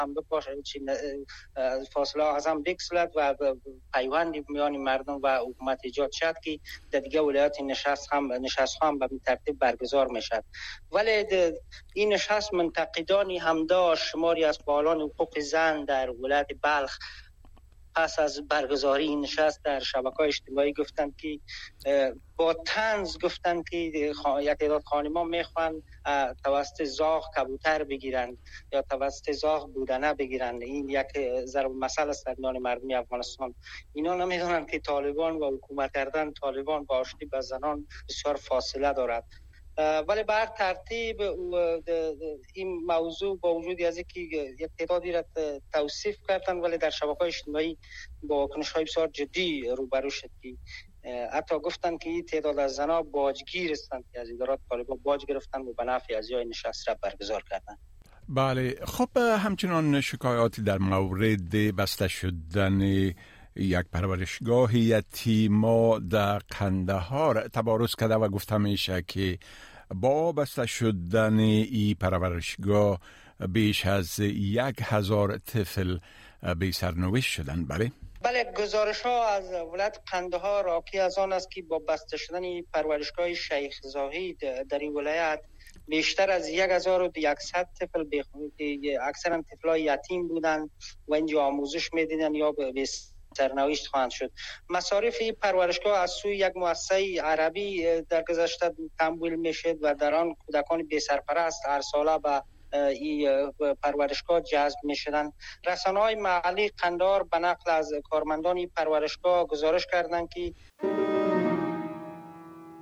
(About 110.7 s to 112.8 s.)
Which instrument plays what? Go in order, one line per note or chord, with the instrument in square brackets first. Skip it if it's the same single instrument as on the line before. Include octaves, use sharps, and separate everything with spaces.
[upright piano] G3 [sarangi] D#4
[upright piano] G3
G3
F#3
F3
E3